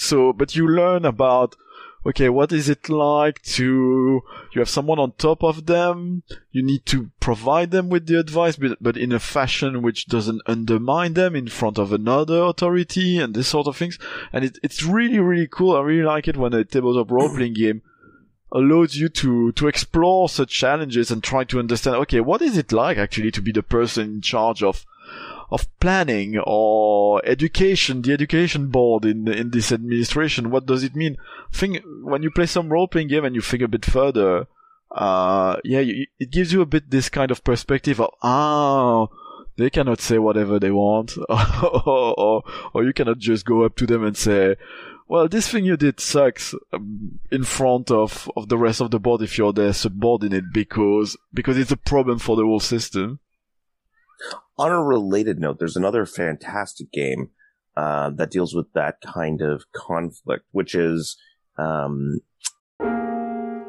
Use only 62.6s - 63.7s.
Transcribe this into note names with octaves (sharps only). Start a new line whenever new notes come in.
A#3 G4 G#4 A#4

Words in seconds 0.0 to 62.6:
So, but you learn about okay, what is it like to, you have someone on top of them, you need to provide them with the advice, but, but in a fashion which doesn't undermine them in front of another authority and this sort of things. And it, it's really, really cool. I really like it when a tabletop role-playing game allows you to, to explore such challenges and try to understand, okay, what is it like actually to be the person in charge of of planning or education, the education board in in this administration. What does it mean? Think when you play some role playing game and you think a bit further, uh, yeah, you, it gives you a bit this kind of perspective of ah. They cannot say whatever they want, or, or, or you cannot just go up to them and say, well, this thing you did sucks um, in front of, of the rest of the board if you're their subordinate because, because it's a problem for the whole system. On a related note, there's another fantastic game uh, that deals with that kind of conflict, which is um,